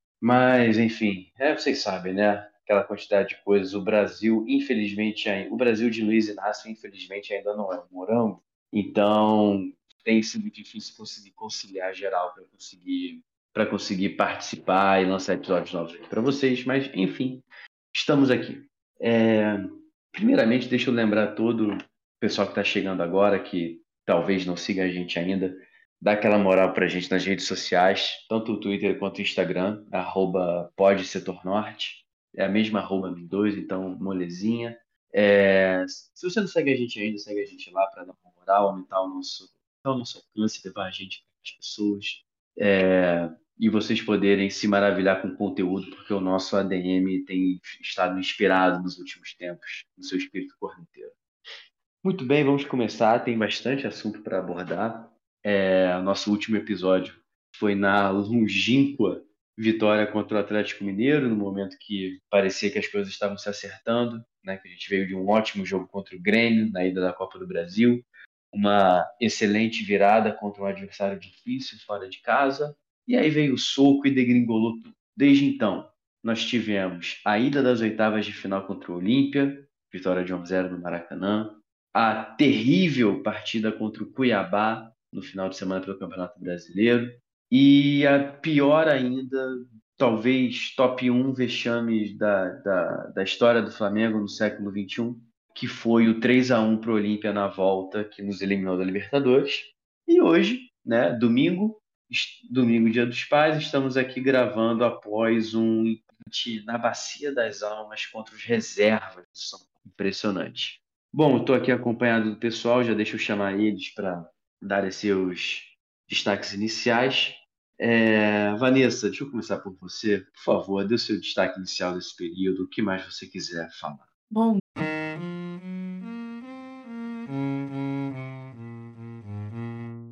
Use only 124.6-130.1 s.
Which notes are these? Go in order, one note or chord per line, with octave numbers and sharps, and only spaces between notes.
D#3
F3
F#3
A#3
C4
A#3
C#3
C#3
C3
A#2
A#2
G#2
A#2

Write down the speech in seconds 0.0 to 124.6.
Mas, enfim, é, vocês sabem, né? Aquela quantidade de coisas. O Brasil, infelizmente, o Brasil de Luiz Inácio, infelizmente, ainda não é um morango. Então, tem sido difícil conseguir conciliar geral para conseguir para conseguir participar e lançar episódios novos para vocês. Mas, enfim, estamos aqui. É, primeiramente, deixa eu lembrar todo o pessoal que está chegando agora, que talvez não siga a gente ainda, dá aquela moral para a gente nas redes sociais, tanto o Twitter quanto o Instagram, arroba Norte é a mesma arroba dos dois, então molezinha. É, se você não segue a gente ainda, segue a gente lá para dar uma moral, aumentar o nosso, o nosso alcance, levar a gente para as pessoas. É, e vocês poderem se maravilhar com o conteúdo, porque o nosso ADM tem estado inspirado nos últimos tempos, no seu espírito correnteiro. Muito bem, vamos começar. Tem bastante assunto para abordar. É, nosso último episódio foi na longínqua vitória contra o Atlético Mineiro, no momento que parecia que as coisas estavam se acertando, né, que a gente veio de um ótimo jogo contra o Grêmio na ida da Copa do Brasil, uma excelente virada contra um adversário difícil fora de casa, e aí veio o soco e degringolou tudo. Desde então, nós tivemos a ida das oitavas de final contra o Olímpia, vitória de 1-0 no Maracanã, a terrível partida contra o Cuiabá no final de semana pelo Campeonato Brasileiro, e a pior ainda, talvez top 1 vexames da, da, da história do Flamengo no século XXI, que foi o 3 a 1 para o Olímpia na volta, que nos eliminou da Libertadores. E hoje, né, domingo, domingo, dia dos pais, estamos aqui gravando após um na Bacia das Almas contra os reservas São Impressionante. Bom, estou aqui acompanhado do pessoal, já deixa eu chamar eles para dar seus destaques iniciais. É, Vanessa, deixa eu começar por você. Por favor, dê o seu destaque inicial desse período, o que mais você quiser falar. Bom